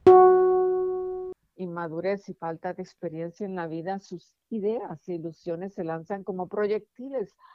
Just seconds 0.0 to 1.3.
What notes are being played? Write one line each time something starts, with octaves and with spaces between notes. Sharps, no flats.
F#4